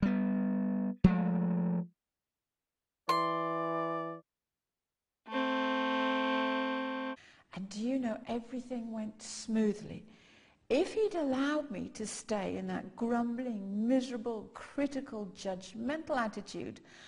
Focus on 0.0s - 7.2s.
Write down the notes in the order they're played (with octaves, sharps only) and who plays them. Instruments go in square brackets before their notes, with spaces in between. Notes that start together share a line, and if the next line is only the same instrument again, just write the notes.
[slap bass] G3 B3
F3 G#3 A3
[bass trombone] E3 [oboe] D5 [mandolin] C6
[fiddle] A3 C4